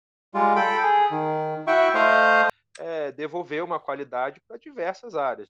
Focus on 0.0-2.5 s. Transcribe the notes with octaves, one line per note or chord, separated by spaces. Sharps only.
G3 G#3 F4
A4 G5 B5
G#4
D#3
E4 F#4 E5 G5 C#6
A3 C5 D#5 F5